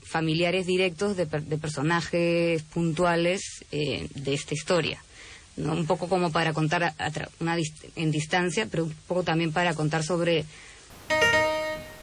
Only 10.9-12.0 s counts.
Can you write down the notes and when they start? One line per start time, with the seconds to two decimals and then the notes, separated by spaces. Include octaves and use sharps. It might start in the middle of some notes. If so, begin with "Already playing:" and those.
11.10 D#4
11.22 A#4
11.33 D#4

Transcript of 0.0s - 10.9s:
familiares directos de, de personajes puntuales eh, de esta historia. ¿no? Un poco como para contar a, a una dist en distancia, pero un poco también para contar sobre